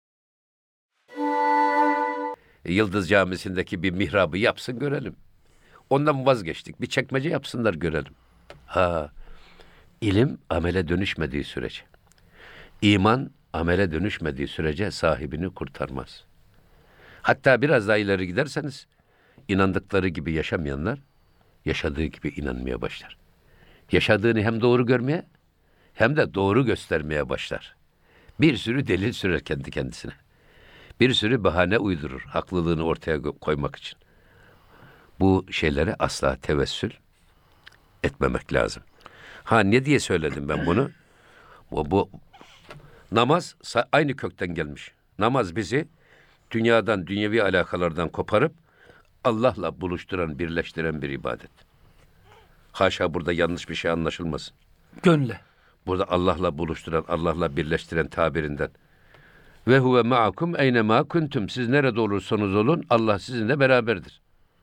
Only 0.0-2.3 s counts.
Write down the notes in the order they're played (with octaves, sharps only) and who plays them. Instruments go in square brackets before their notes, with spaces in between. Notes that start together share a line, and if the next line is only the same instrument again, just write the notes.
[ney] D4 [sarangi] B4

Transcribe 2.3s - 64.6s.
Yıldız Camisi'ndeki bir mihrabı yapsın görelim. Ondan vazgeçtik. Bir çekmece yapsınlar görelim. Ha, ilim amele dönüşmediği sürece, iman amele dönüşmediği sürece sahibini kurtarmaz. Hatta biraz daha ileri giderseniz inandıkları gibi yaşamayanlar yaşadığı gibi inanmaya başlar. Yaşadığını hem doğru görmeye hem de doğru göstermeye başlar. Bir sürü delil sürer kendi kendisine. Bir sürü bahane uydurur haklılığını ortaya koymak için. Bu şeylere asla tevessül etmemek lazım. Ha ne diye söyledim ben bunu? Bu, bu namaz aynı kökten gelmiş. Namaz bizi dünyadan, dünyevi alakalardan koparıp Allah'la buluşturan, birleştiren bir ibadet. Haşa burada yanlış bir şey anlaşılmasın. Gönle. Burada Allah'la buluşturan, Allah'la birleştiren tabirinden. Ve huve ma'akum eyne ma kuntum. Siz nerede olursanız olun Allah sizinle beraberdir.